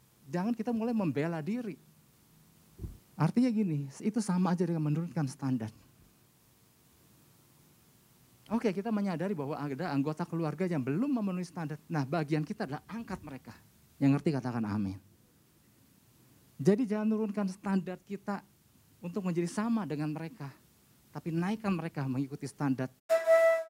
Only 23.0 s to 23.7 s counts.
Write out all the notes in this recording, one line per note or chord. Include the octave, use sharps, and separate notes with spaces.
E5
E5